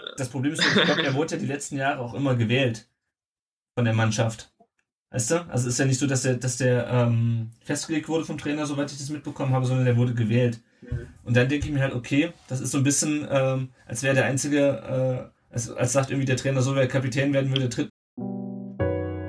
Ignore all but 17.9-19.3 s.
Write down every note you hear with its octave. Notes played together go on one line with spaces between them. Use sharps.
B2 G3
F#2 D#3 F#3 B4 C#5